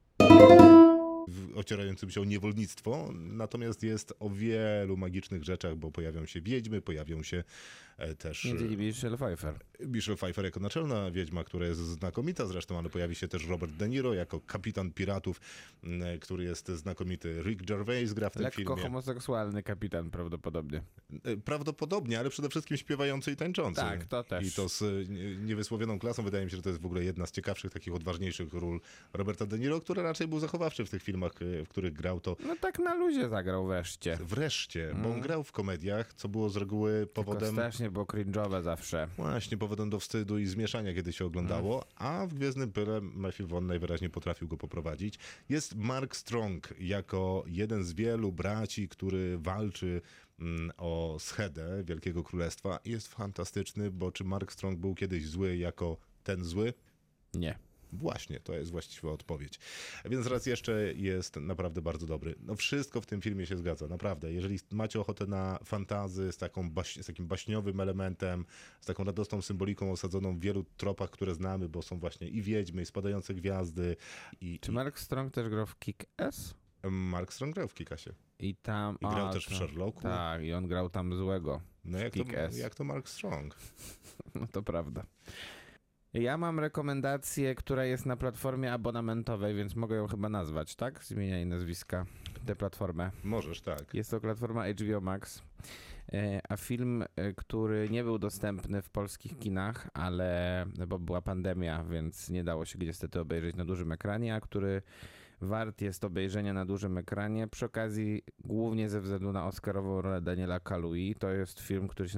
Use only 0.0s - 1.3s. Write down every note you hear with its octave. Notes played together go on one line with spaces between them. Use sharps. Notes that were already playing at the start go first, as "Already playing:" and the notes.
D#5
E4
C5
F4
E4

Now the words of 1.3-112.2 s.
ocierającym się o niewolnictwo, natomiast jest o wielu magicznych rzeczach, bo pojawią się wiedźmy, pojawią się e, też... między innymi Michelle Pfeiffer. Michelle Pfeiffer jako naczelna wiedźma, która jest znakomita zresztą, ale pojawi się też Robert De Niro jako kapitan piratów, m, który jest znakomity. Rick Gervais gra w tym Lekko filmie. homoseksualny kapitan prawdopodobnie. E, Prawdopodobnie, ale przede wszystkim śpiewający i tańczący. Tak, to też. I to z e, nie- niewysłowioną klasą. Wydaje mi się, że to jest w ogóle jedna z ciekawszych, takich odważniejszych ról Roberta De Niro, który raczej był zachowawczy w tych filmach, e, w których grał to No tak na luzie zagrał wreszcie. wreszcie, bo Mm. on grał w komediach, co było z reguły Tylko powodem... strasznie było cringe'owe zawsze. Właśnie powodem do wstydu i zmieszania, kiedy się oglądało, a w Gwiezdnym Pyle Matthew Vaughn najwyraźniej potrafił go poprowadzić. Jest Mark Strong jako jeden z wielu braci, który walczy mm, o schedę Wielkiego Królestwa jest fantastyczny, bo czy Mark Strong był kiedyś zły jako ten zły? Nie. Właśnie, to jest właściwa odpowiedź. Więc raz jeszcze jest naprawdę bardzo dobry. No wszystko w tym filmie się zgadza, naprawdę. Jeżeli macie ochotę na fantazy z, taką baś, z takim baśniowym elementem, z taką radosną symboliką osadzoną w wielu tropach, które znamy, bo są właśnie i wiedźmy, i spadające gwiazdy, i, Czy Mark Strong też grał w Kick-Ass? Mark Strong grał w Kikasie. I tam... I grał a, też w to- Sherlocku. Tak, i on grał tam złego. No jak to, jak to Mark Strong? No to prawda. Ja mam rekomendację, która jest na platformie abonamentowej, więc mogę ją chyba nazwać, tak? Zmieniaj nazwiska, tę platformę. Możesz, tak. Jest to platforma HBO Max, e, a film, e, który nie był dostępny w polskich kinach, ale bo była pandemia, więc nie dało się niestety obejrzeć na dużym ekranie, a który wart jest obejrzenia na dużym ekranie. Przy okazji, głównie ze względu na Oscarową rolę Daniela Kalui, to jest film, który się